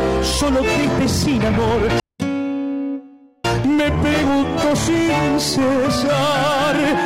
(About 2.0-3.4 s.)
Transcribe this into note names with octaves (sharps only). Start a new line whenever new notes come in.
B3 C#4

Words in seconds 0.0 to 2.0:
solo triste sin amor,